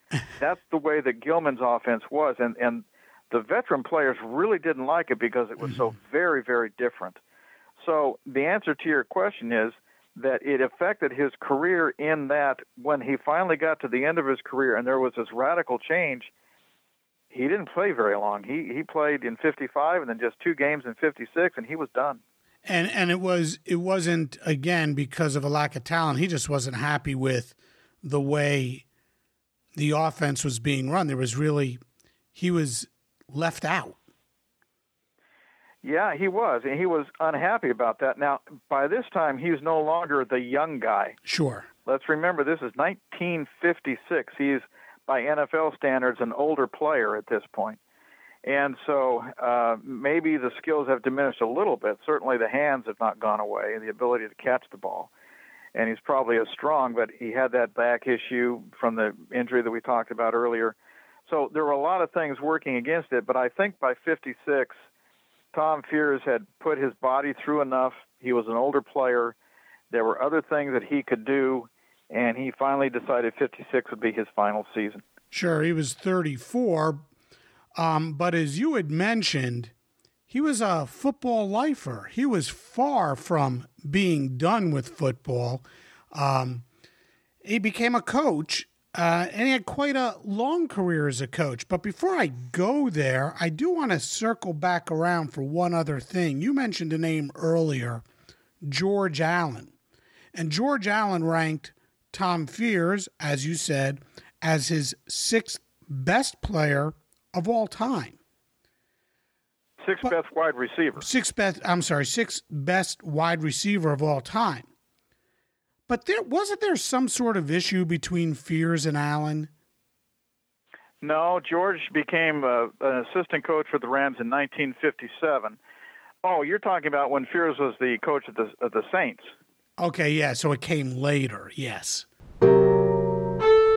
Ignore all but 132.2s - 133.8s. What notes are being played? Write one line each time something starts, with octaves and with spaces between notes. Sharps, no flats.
C3 F#3 G4 A#4
A4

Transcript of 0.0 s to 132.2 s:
That's the way that Gilman's offense was, and and the veteran players really didn't like it because it was so mm-hmm. very very different. So the answer to your question is that it affected his career in that when he finally got to the end of his career and there was this radical change, he didn't play very long. He he played in 55 and then just two games in 56 and he was done. And and it was it wasn't again because of a lack of talent. He just wasn't happy with the way the offense was being run. There was really he was left out. Yeah, he was, and he was unhappy about that. Now, by this time, he's no longer the young guy. Sure. Let's remember this is 1956. He's, by NFL standards, an older player at this point. And so uh, maybe the skills have diminished a little bit. Certainly the hands have not gone away, and the ability to catch the ball. And he's probably as strong, but he had that back issue from the injury that we talked about earlier. So there were a lot of things working against it, but I think by 56, Tom Fears had put his body through enough. He was an older player. There were other things that he could do, and he finally decided 56 would be his final season. Sure, he was 34, um, but as you had mentioned, he was a football lifer. He was far from being done with football. Um, he became a coach uh, and he had quite a long career as a coach. But before I go there, I do want to circle back around for one other thing. You mentioned a name earlier, George Allen. And George Allen ranked Tom Fears, as you said, as his sixth best player of all time. Sixth but, best wide receiver. Sixth best, I'm sorry, sixth best wide receiver of all time. But there wasn't there some sort of issue between Fears and Allen. No, George became uh, an assistant coach for the Rams in 1957. Oh, you're talking about when Fears was the coach of the of the Saints. Okay, yeah. So it came later. Yes.